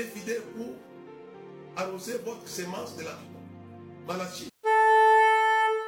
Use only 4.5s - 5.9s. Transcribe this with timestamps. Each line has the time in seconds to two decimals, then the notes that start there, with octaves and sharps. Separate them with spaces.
4.65 A4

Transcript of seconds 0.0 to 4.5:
fidèle pour arroser votre semence de l'argent. Malachie